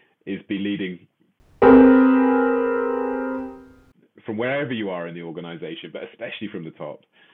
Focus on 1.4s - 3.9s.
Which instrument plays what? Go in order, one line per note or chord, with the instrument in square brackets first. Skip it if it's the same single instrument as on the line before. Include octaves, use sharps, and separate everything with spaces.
[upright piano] C4 G4 G#4 A#4 B4